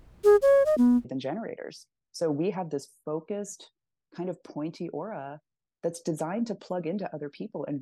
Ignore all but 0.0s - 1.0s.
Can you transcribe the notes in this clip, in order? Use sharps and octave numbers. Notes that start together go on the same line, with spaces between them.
G#4
C#5
D#5
B3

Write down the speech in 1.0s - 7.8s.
than generators. So we have this focused, kind of pointy aura that's designed to plug into other people and